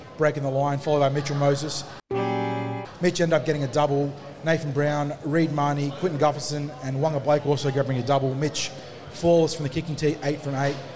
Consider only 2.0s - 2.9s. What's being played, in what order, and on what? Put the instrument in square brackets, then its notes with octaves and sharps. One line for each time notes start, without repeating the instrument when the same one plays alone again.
[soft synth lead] A#2 [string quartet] F#3 G3 G#4 [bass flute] C#4 [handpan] G4